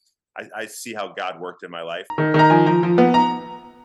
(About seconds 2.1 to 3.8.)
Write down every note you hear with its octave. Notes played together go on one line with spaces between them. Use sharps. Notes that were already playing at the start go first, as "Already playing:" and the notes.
Already playing: A#5
D#3
D#3 A#5
F3 G#5
F3 A#5
F3
B3
A#5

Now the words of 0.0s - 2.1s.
I, I see how God worked in my life.